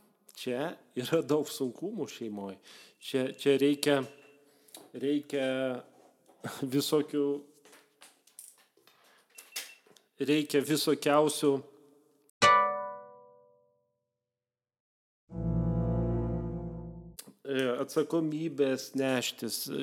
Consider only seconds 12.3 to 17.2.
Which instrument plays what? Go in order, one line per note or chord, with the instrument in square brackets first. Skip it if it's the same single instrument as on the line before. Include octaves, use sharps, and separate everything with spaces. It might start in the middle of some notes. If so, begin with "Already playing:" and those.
[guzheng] B4 D5 F#5
[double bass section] A#1 E3 F3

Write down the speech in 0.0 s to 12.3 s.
čia yra daug sunkumų šeimoje, čia, čia reikia, reikia visokių, reikia visokiausių e,